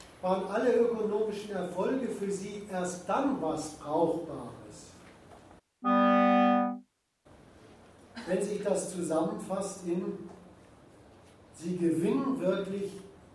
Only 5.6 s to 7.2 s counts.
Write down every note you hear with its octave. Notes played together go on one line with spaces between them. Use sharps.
G3 B3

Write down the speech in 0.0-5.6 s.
waren alle ökonomischen Erfolge für sie erst dann was Brauchbares